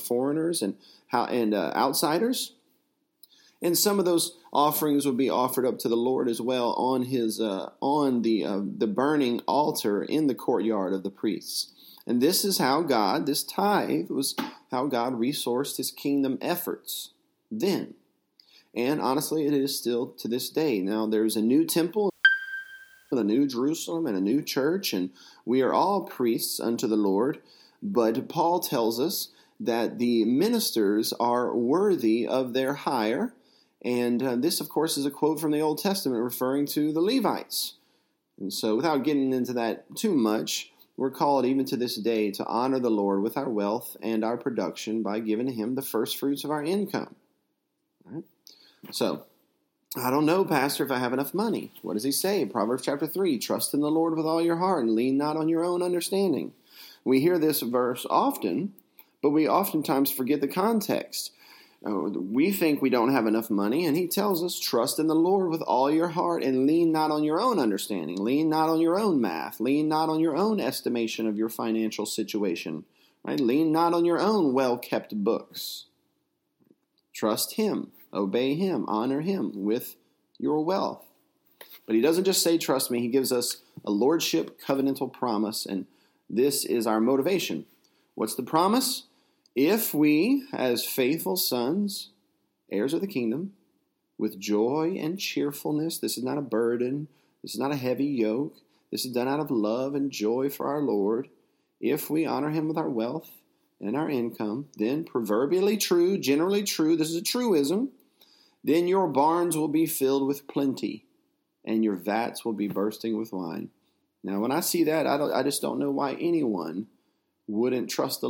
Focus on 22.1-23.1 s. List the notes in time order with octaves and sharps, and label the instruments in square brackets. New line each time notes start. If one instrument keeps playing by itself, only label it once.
[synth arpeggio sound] G6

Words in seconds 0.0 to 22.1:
foreigners and, and uh, outsiders. And some of those offerings would be offered up to the Lord as well on his uh, on the uh, the burning altar in the courtyard of the priests. And this is how God, this tithe was how God resourced his kingdom efforts then. And honestly, it is still to this day. Now, there's a new temple